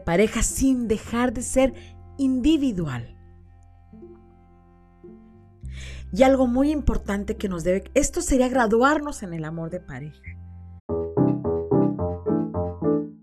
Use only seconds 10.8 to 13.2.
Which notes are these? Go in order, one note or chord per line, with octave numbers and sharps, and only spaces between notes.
E2
C3 E3 G3 D4
E2
C3 E3 G3 D4
F2
E3 A3 D4 A4
F2
E3 A3 D4 A4